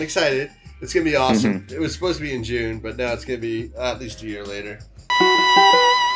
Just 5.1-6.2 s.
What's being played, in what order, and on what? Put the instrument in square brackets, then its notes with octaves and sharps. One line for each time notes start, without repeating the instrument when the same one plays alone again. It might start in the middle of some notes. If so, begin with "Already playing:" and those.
Already playing: [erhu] B5
[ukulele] F#4
F#4
G4
B4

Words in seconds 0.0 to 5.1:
excited. It's going to be awesome. It was supposed to be in June, but now it's going to be at least a year later.